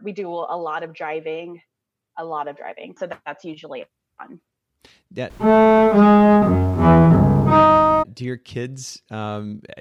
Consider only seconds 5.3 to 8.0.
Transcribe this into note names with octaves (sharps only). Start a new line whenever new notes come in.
A3
G#3
F#2
E2 E3
G1 C#2
D#4